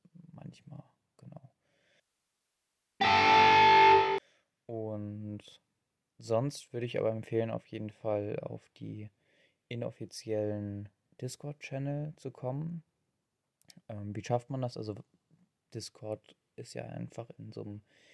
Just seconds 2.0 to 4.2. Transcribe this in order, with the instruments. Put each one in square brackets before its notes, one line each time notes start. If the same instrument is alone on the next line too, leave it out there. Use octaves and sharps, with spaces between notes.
[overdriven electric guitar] G4 A4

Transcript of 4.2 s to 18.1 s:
Und sonst würde ich aber empfehlen, auf jeden Fall auf die inoffiziellen Discord-Channel zu kommen. Ähm, wie schafft man das? Also Discord ist ja einfach in so einem